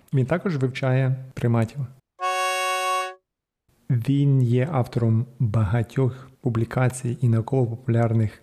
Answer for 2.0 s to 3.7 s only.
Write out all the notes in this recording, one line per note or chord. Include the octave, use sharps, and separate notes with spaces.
F#4 C#5